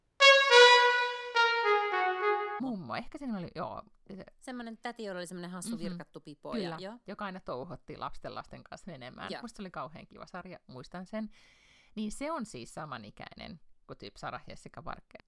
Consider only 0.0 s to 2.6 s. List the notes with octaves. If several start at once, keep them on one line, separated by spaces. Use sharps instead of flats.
C#5
B4
A#4
G#4
F#4
G#4